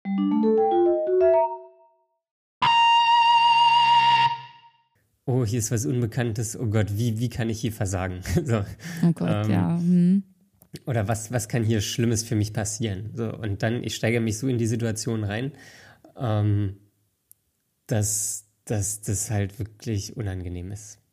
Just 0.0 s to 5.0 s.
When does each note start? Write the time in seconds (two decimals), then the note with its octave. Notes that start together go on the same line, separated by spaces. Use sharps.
0.05 G3
0.18 D4
0.31 A3
0.43 A4
0.58 G5
0.71 F4
0.86 D#5
1.07 F#4
1.21 E5
1.34 A#5
2.62 C2 A#5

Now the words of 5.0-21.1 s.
oh, hier ist was Unbekanntes, oh Gott, wie, wie kann ich hier versagen? so, oh Gott, ähm, ja. Mhm. Oder was, was kann hier Schlimmes für mich passieren? So, und dann, ich steigere mich so in die Situation rein, ähm, dass, dass das halt wirklich unangenehm ist.